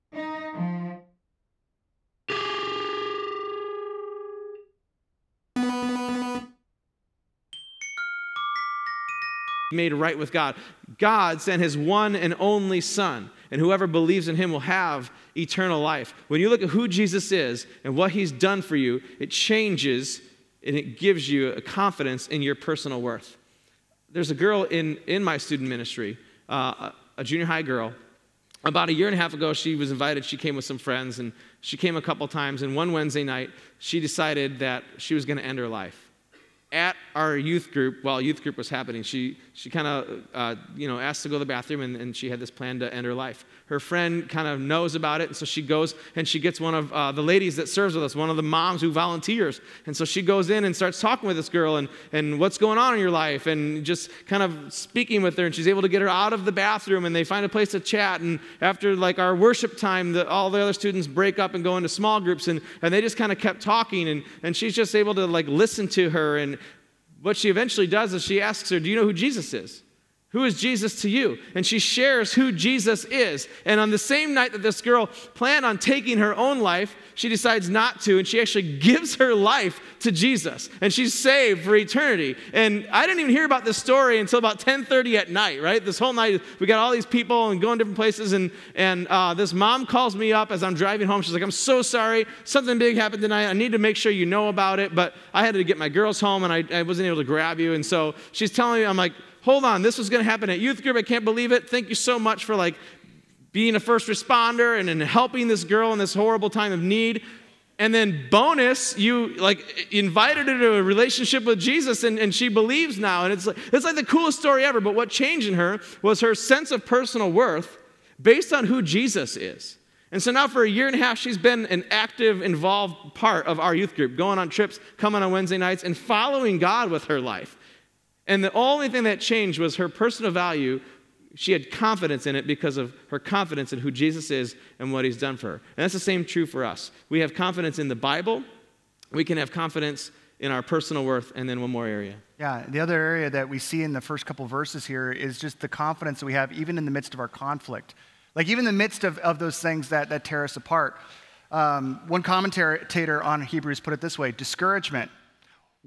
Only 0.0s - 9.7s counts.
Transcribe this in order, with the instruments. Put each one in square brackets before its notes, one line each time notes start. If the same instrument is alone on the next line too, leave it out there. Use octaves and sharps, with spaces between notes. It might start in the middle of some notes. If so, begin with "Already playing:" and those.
[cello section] D#4
F3
[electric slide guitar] G4 G#4
[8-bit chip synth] B3
[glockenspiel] G7
C#7
F6
D6
B6
A#6
D#7
A#6
D6